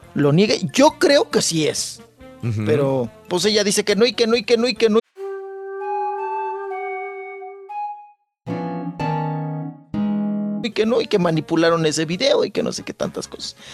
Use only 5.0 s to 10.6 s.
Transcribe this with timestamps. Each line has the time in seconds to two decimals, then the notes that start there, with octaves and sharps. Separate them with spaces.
5.17 G4
5.80 G#5
6.17 A5
6.70 F#5
7.69 G#5
8.46 E3 F3 A3 B3 C#4 D4
9.00 D#3 B3 C#4 D5 A5
9.94 E3 G#3 C#4 D#4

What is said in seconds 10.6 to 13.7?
y que no y que manipularon ese video y que no sé qué tantas cosas.